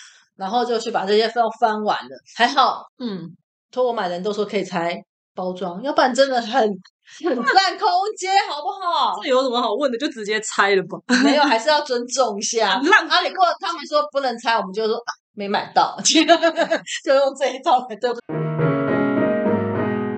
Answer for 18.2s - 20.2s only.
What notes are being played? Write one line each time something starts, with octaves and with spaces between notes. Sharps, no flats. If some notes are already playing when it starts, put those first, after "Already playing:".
D#3 A#3 E4
C#3 E3 A#3 C#4 E4
B2 G#3 C#4 E4
A#2 G#3 D#4
G#2 F#3 A#3 E4
B2 G#3 D#4